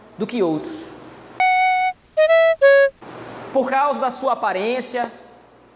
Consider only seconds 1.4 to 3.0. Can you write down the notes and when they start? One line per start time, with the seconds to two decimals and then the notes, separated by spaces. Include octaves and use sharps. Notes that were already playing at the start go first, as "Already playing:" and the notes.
Already playing: F#5
2.17 D#5
2.28 E5
2.61 C#5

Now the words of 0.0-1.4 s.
do que outros,